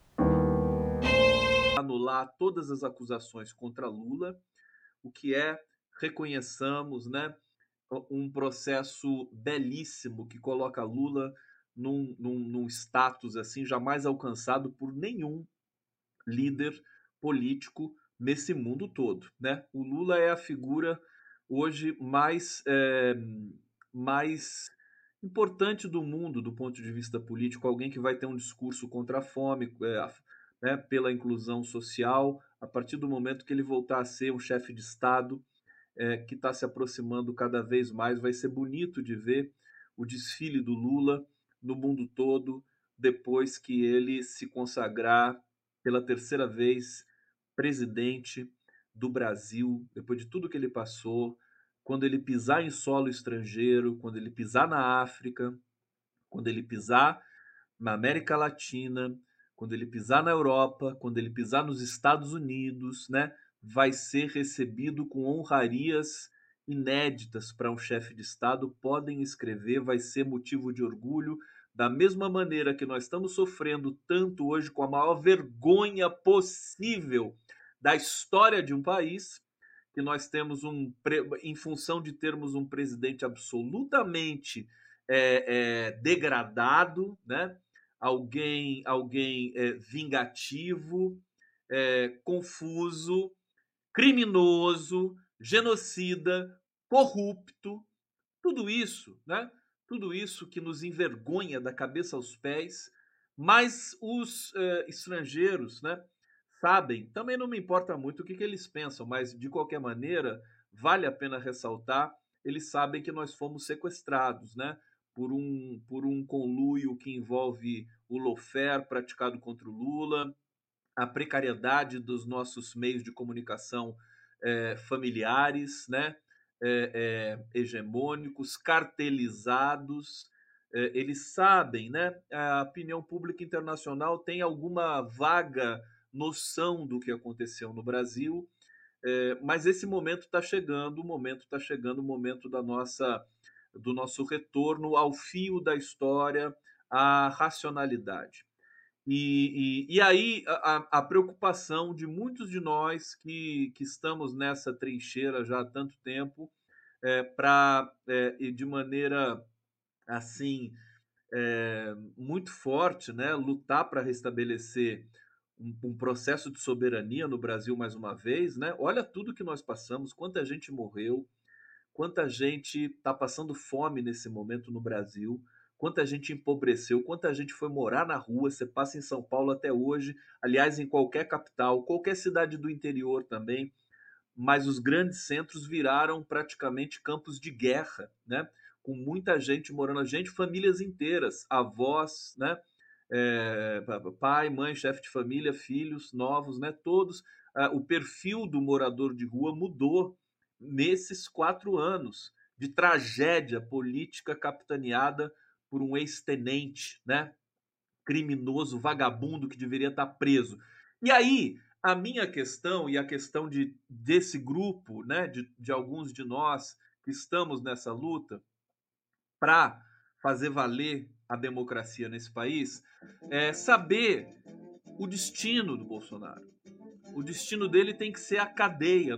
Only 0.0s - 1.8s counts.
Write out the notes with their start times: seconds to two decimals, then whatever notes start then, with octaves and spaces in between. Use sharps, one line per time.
0.18 D#2 D#3 G3 B3 E4
1.03 A#1 A#2 F3 A3 C5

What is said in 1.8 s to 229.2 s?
anular todas as acusações contra Lula, o que é, reconheçamos, né, um processo belíssimo que coloca Lula num, num, num status assim jamais alcançado por nenhum líder político nesse mundo todo, né? O Lula é a figura hoje mais é, mais importante do mundo do ponto de vista político, alguém que vai ter um discurso contra a fome, é, né, pela inclusão social, a partir do momento que ele voltar a ser um chefe de Estado é, que está se aproximando cada vez mais, vai ser bonito de ver o desfile do Lula no mundo todo depois que ele se consagrar pela terceira vez presidente do Brasil, depois de tudo que ele passou, quando ele pisar em solo estrangeiro, quando ele pisar na África, quando ele pisar na América Latina, quando ele pisar na Europa, quando ele pisar nos Estados Unidos, né, vai ser recebido com honrarias inéditas para um chefe de Estado. Podem escrever, vai ser motivo de orgulho, da mesma maneira que nós estamos sofrendo tanto hoje com a maior vergonha possível da história de um país que nós temos um, em função de termos um presidente absolutamente é, é, degradado, né? Alguém, alguém é, vingativo, é, confuso criminoso, genocida, corrupto, tudo isso, né? Tudo isso que nos envergonha da cabeça aos pés, mas os eh, estrangeiros, né? Sabem, também não me importa muito o que, que eles pensam, mas de qualquer maneira, vale a pena ressaltar, eles sabem que nós fomos sequestrados, né? Por um, por um conluio que envolve o lofer praticado contra o Lula, a precariedade dos nossos meios de comunicação é, familiares, né? É, é, hegemônicos, cartelizados. Eles sabem, né? A opinião pública internacional tem alguma vaga noção do que aconteceu no Brasil, mas esse momento está chegando, o momento está chegando, o momento da nossa, do nosso retorno ao fio da história, à racionalidade. E, e, e aí a, a, preocupação de muitos de nós que, que estamos nessa trincheira já há tanto tempo, é, para é, de maneira assim é, muito forte, né, lutar para restabelecer um, um, processo de soberania no Brasil mais uma vez, né? Olha tudo que nós passamos, quanta gente morreu, quanta gente está passando fome nesse momento no Brasil quanta gente empobreceu, quanta gente foi morar na rua. Você passa em São Paulo até hoje, aliás, em qualquer capital, qualquer cidade do interior também, mas os grandes centros viraram praticamente campos de guerra, né? Com muita gente morando, gente, famílias inteiras, avós, né? É, pai, mãe, chefe de família, filhos novos, né? Todos. É, o perfil do morador de rua mudou nesses quatro anos de tragédia política capitaneada por um ex-tenente, né? Criminoso, vagabundo que deveria estar preso. E aí, a minha questão e a questão de, desse grupo, né, de, de alguns de nós que estamos nessa luta para fazer valer a democracia nesse país, é saber o destino do Bolsonaro. O destino dele tem que ser a cadeia.